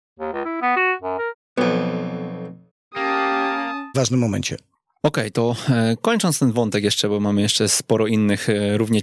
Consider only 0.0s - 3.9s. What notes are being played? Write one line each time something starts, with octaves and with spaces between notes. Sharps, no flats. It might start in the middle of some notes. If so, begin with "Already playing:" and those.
D#2
C#2
E4
B3
F#4
F#2
A#4
B1 F2 B3
A#3 C#4 G4 A5 D#6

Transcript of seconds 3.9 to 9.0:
ważnym momencie. Okej, okay, to e, kończąc ten wątek jeszcze, bo mamy jeszcze sporo innych e, równie